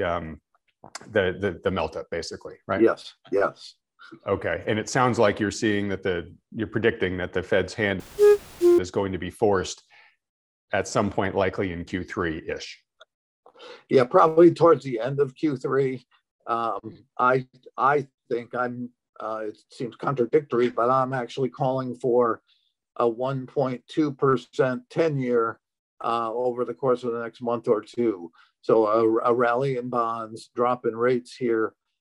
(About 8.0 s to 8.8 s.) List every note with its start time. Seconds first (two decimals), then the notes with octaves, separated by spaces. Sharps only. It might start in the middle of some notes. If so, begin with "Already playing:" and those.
8.19 G#4
8.62 F4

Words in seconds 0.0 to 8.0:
um, the the, the melt up, basically, right? Yes. Yes. Okay, and it sounds like you're seeing that the you're predicting that the Fed's hand